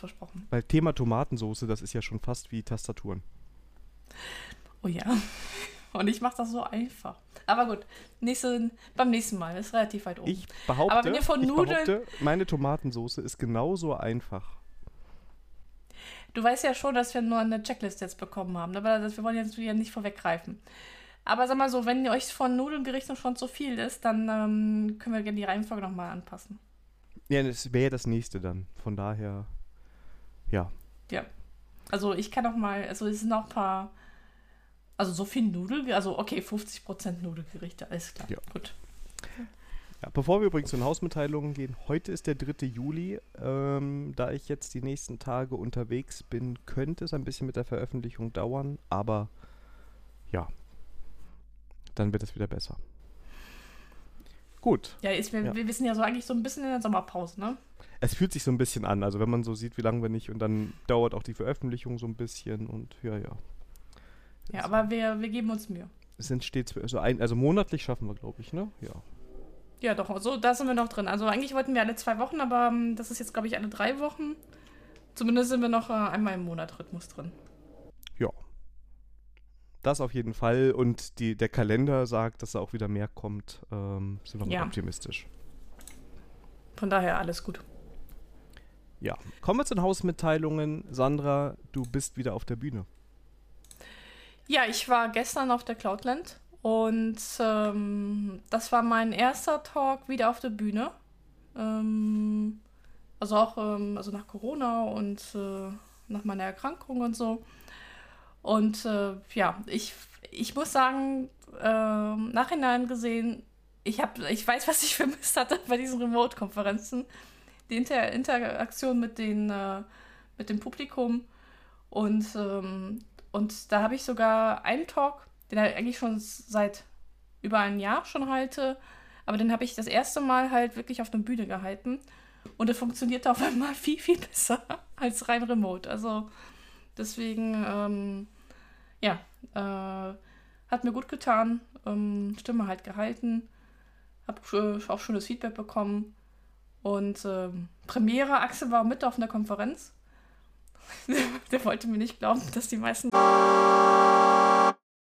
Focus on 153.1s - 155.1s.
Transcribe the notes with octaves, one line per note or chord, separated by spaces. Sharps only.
G3 A#3 C#4 G4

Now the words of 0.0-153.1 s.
versprochen. weil Thema Tomatensoße, das ist ja schon fast wie Tastaturen. Oh ja. Und ich mache das so einfach. Aber gut, nächste, beim nächsten Mal ist relativ weit oben. Ich behaupte, Aber wenn ihr von ich Nudeln- behaupte, meine Tomatensoße ist genauso einfach. Du weißt ja schon, dass wir nur eine Checklist jetzt bekommen haben, aber wir wollen jetzt wieder nicht vorweggreifen. Aber sag mal so, wenn euch von Nudelgerichten schon zu viel ist, dann ähm, können wir gerne die Reihenfolge nochmal anpassen. Ja, das wäre das nächste dann. Von daher, ja. Ja. Also ich kann noch mal, also es sind noch ein paar, also so viel Nudel, also okay, 50% Nudelgerichte, alles klar. Ja. Gut. Ja, bevor wir übrigens zu den Hausmitteilungen gehen, heute ist der 3. Juli. Ähm, da ich jetzt die nächsten Tage unterwegs bin, könnte es ein bisschen mit der Veröffentlichung dauern, aber ja, dann wird es wieder besser. Gut, Ja, ist, wir, Ja. wir wissen ja so eigentlich so ein bisschen in der Sommerpause, ne? es fühlt sich so ein bisschen an, also wenn man so sieht, wie lange wir nicht und dann dauert auch die Veröffentlichung so ein bisschen und ja, ja. Ja, Es- aber wir, wir geben uns Mühe. Es sind stets, also, ein, also monatlich schaffen wir, glaube ich, ne? Ja. Ja, doch, so, da sind wir noch drin. Also eigentlich wollten wir alle zwei Wochen, aber ähm, das ist jetzt, glaube ich, alle drei Wochen. Zumindest sind wir noch äh, einmal im Monat Rhythmus drin. Ja. Das auf jeden Fall. Und die, der Kalender sagt, dass da auch wieder mehr kommt. Ähm, sind wir mal Ja. optimistisch. Von daher alles gut. Ja. Kommen wir zu den Hausmitteilungen. Sandra, du bist wieder auf der Bühne. Ja, ich war gestern auf der Cloudland und ähm, das war mein erster Talk wieder auf der Bühne. Ähm, also auch ähm, also nach Corona und äh, nach meiner Erkrankung und so. Und äh, ja, ich, ich muss sagen, äh, Nachhinein gesehen, ich, hab, ich weiß, was ich vermisst hatte bei diesen Remote-Konferenzen. Die Inter Interaktion mit, den, äh, mit dem Publikum. Und, ähm, und da habe ich sogar einen Talk, den ich eigentlich schon seit über ein Jahr schon halte, aber den habe ich das erste Mal halt wirklich auf der Bühne gehalten. Und er funktionierte auf einmal viel, viel besser als rein remote. Also deswegen, ähm, ja, äh, Hat mir gut getan, ähm, Stimme halt gehalten, habe äh, auch schönes Feedback bekommen. Und ähm, Premiere, Axel war mit auf einer Konferenz. der wollte mir nicht glauben, dass die meisten